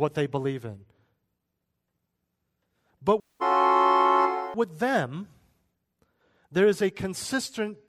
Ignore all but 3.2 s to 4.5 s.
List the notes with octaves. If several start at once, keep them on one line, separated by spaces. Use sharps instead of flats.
C#4 F4 F#4 A4 C6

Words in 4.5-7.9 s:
with them, there is a consistent